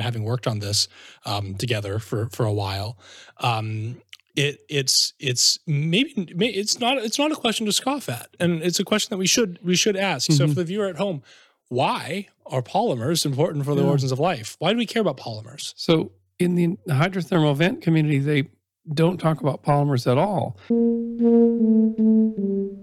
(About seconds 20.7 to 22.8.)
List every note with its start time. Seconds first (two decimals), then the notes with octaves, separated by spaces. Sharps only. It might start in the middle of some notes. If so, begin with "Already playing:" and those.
Already playing: A#3
21.20 A#3
21.59 A3
21.98 A3
22.38 G3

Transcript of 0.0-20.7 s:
having worked on this um, together for for a while, um, it it's it's maybe it's not it's not a question to scoff at, and it's a question that we should we should ask. So, Mhm. for the viewer at home, why are polymers important for the Yeah. origins of life? Why do we care about polymers? So in the hydrothermal vent community, they don't talk about polymers at all.